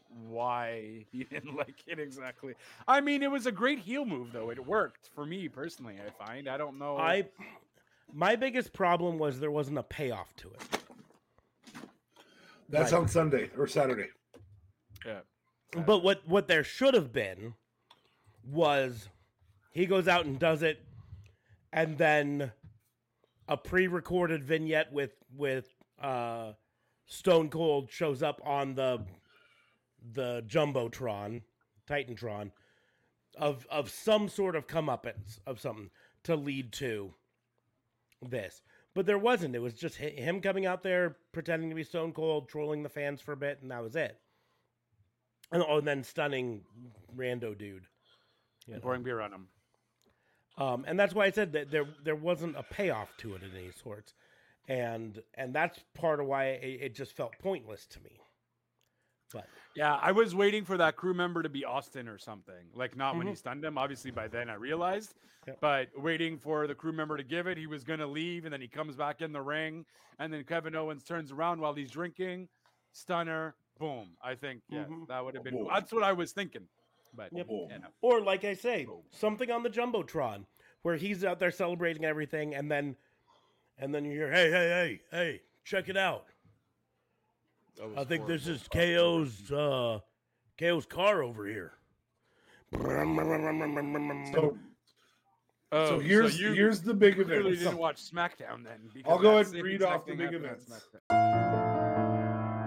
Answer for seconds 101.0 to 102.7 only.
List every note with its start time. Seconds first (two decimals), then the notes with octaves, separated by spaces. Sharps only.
101.10 A2 F5
101.32 A#1
101.53 A3
101.74 D#4
101.96 A2